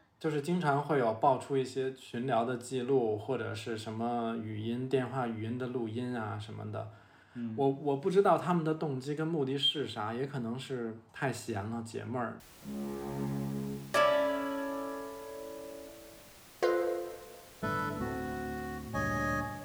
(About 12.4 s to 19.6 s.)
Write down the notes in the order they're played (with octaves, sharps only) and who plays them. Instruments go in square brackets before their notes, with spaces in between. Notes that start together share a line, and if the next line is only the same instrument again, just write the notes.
[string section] C#2
[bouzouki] C#4 E4 A4 [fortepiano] D5
[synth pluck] F4 A4 B4 C5 D#5 F5
[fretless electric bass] G1 A2 D4 [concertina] A4 B4 E5
[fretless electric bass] D2 A2 C4 [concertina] F#4
[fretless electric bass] D2 G2 A#2 [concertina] C#5 D#5 G#5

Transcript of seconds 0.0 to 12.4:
就是经常会有爆出一些群聊的记录，或者是什么语音、电话语音的录音啊什么的。嗯，我我不知道他们的动机跟目的是啥，也可能是太闲了解闷儿。